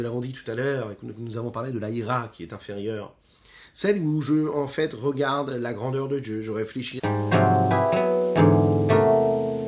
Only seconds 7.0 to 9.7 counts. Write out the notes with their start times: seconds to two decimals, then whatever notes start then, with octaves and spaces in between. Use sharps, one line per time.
7.03 G#2 G3
7.31 G#2 C3 F3 F#3 F#4 C5
7.71 E4 G4 G#4 B4
7.92 F#3 B3
8.36 E2 G#2 D3
8.89 C3 A3 F#4 A#4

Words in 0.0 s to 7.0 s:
l'avons dit tout à l'heure, et que nous avons parlé de l'Aïra qui est inférieure, celle où je, en fait, regarde la grandeur de Dieu, je réfléchis